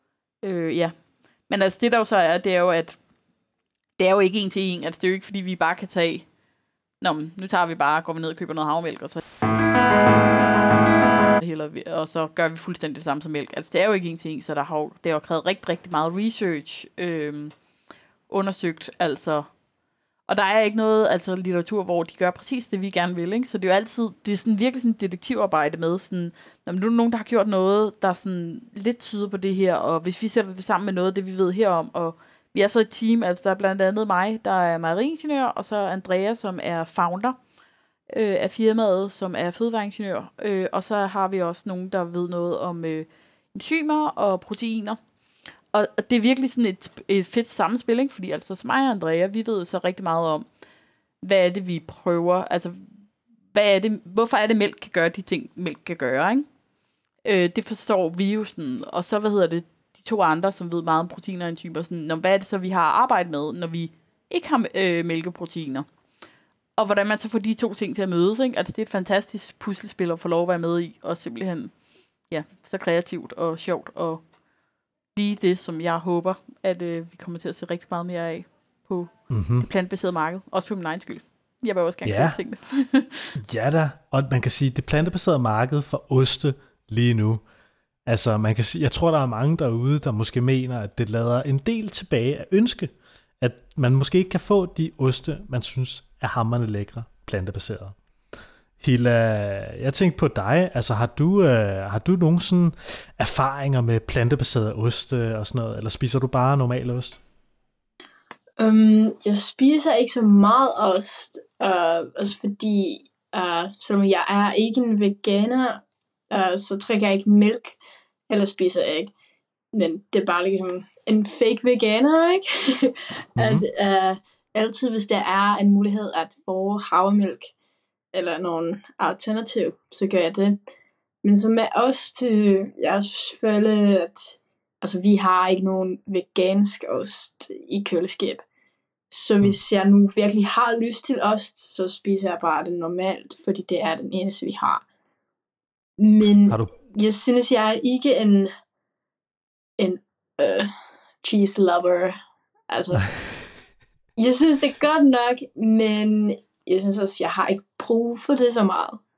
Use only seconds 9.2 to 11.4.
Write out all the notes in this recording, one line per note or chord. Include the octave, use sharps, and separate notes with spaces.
A2
E4
B3
G#3
A2
E4
B3
G#3
A2
E4
B3
G#3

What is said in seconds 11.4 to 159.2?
hælder vi, og så gør vi fuldstændig det samme som mælk. Altså det er jo ikke en ting, så der har, det har krævet rigtig, rigtig meget research, øh, undersøgt, altså. Og der er ikke noget altså litteratur, hvor de gør præcis det, vi gerne vil, ikke? Så det er jo altid, det er sådan virkelig sådan et detektivarbejde med sådan, når nu er nogen, der har gjort noget, der sådan lidt tyder på det her, og hvis vi sætter det sammen med noget, det vi ved herom, og vi er så et team, altså der er blandt andet mig, der er mejeriingeniør, og så Andrea, som er founder, øh, af firmaet, som er fødevareingeniør. Øh, og så har vi også nogen, der ved noget om øh, enzymer og proteiner. Og, og det er virkelig sådan et, et fedt samspil, ikke? fordi altså som mig og Andrea, vi ved så rigtig meget om, hvad er det, vi prøver, altså hvad er det, hvorfor er det, mælk kan gøre de ting, mælk kan gøre, ikke? Øh, det forstår vi jo sådan, og så, hvad hedder det, de to andre, som ved meget om proteiner og enzymer, sådan, når, hvad er det så, vi har arbejdet med, når vi ikke har øh, mælkeproteiner? Og hvordan man så får de to ting til at mødes, ikke? Altså det er et fantastisk puslespil at få lov at være med i, og simpelthen, ja, så kreativt og sjovt, og lige det, som jeg håber, at øh, vi kommer til at se rigtig meget mere af på mm-hmm. det plantbaserede marked, også for min egen skyld. Jeg vil også gerne ja. tingene. ja da, og man kan sige, det plantebaserede marked for oste lige nu, altså man kan sige, jeg tror, der er mange derude, der måske mener, at det lader en del tilbage af ønske, at man måske ikke kan få de oste, man synes er hammerne lækre, plantebaserede. Hila, jeg tænkte på dig, altså har du, øh, har du nogen sådan erfaringer med plantebaseret oste og sådan noget, eller spiser du bare normal ost? Um, jeg spiser ikke så meget ost, uh, også fordi, uh, selvom jeg er ikke en veganer, uh, så drikker jeg ikke mælk, eller spiser jeg ikke. Men det er bare ligesom en fake veganer, ikke? mm-hmm. at uh, altid, hvis der er en mulighed at få havremælk, eller nogen alternativ, så gør jeg det. Men så med ost, jeg føler, at altså, vi har ikke nogen vegansk ost i køleskab. Så hvis jeg nu virkelig har lyst til ost, så spiser jeg bare det normalt, fordi det er den eneste, vi har. Men har du... jeg synes, jeg er ikke en, en uh, cheese lover. Altså, jeg synes, det er godt nok, men jeg synes også, jeg har ikke brug for det så meget,